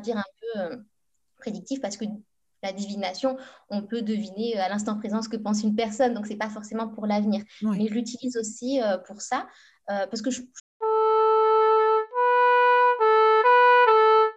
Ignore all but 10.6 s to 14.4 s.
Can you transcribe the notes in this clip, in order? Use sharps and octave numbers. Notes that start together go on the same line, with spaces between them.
A4
B4
A4
B4
A4